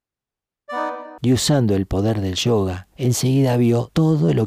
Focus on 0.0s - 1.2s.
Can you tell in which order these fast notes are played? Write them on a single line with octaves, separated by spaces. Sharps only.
D5 B3 D#4